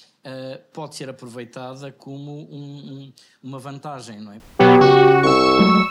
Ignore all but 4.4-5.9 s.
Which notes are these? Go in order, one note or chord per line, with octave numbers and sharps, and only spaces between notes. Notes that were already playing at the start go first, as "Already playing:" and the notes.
B2 F#3 B3 G4
C#3 F#4
C2 C#6 E6
F#3 G#3 A3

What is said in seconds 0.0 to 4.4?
Uh, pode ser aproveitada como um, um, uma vantagem, não é?